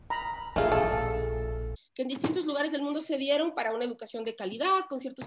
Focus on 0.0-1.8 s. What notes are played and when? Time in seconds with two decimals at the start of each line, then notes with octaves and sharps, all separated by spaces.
0.10 A#5 B5
0.56 A#1 A3 F4 G#4 E5 G#5
0.72 A#1 A4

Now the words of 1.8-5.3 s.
que en distintos lugares del mundo se dieron para una educación de calidad, con ciertos